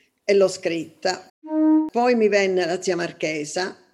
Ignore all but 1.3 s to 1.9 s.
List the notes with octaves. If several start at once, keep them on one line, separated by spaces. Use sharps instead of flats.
D#4